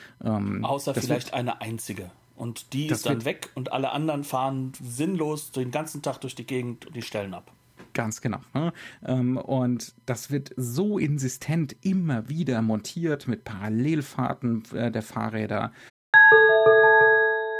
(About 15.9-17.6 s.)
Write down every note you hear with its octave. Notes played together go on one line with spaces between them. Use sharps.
A5 G#6
A4
E5
A4
A5
A4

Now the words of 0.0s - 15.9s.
Ähm, Außer vielleicht eine einzige. Und die ist dann weg und alle anderen fahren sinnlos den ganzen Tag durch die Gegend und die Stellen ab. Ganz genau. Ne? Ähm, und das wird so insistent immer wieder montiert mit Parallelfahrten äh, der Fahrräder.